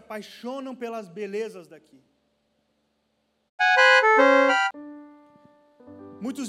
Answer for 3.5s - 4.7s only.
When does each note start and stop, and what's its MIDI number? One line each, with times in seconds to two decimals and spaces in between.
3.60 3.75 78
3.60 3.75 80
3.77 3.99 72
3.77 3.99 80
3.77 3.99 83
3.77 3.99 90
4.03 4.18 69
4.18 4.49 61
4.18 4.49 72
4.49 4.66 79
4.49 4.66 83
4.49 4.66 89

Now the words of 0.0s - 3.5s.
apaixonam pelas belezas daqui.